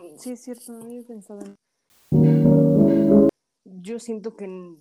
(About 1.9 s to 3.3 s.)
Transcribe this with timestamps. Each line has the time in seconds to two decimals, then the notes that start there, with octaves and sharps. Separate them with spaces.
2.12 D#3 F#3 A#3 C#4
2.44 D#3 F#3 A#3 C#4
2.76 G#3 C#4 E4
3.08 G#3 C#4 E4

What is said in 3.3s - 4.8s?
Yo siento que,